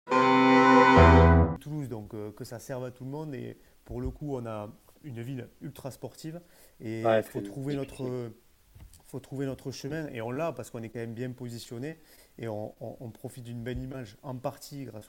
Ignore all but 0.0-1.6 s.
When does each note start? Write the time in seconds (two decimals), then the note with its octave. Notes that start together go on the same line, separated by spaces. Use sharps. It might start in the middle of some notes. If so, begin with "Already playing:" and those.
0.12 C3 C4 B4
0.96 E2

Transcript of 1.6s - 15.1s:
Toulouse, donc euh, que ça serve à tout le monde. Et pour le coup, on a une ville ultra sportive. Et il faut trouver notre faut trouver notre chemin et on l'a parce qu'on est quand même bien positionné et on, profite d'une belle image en partie grâce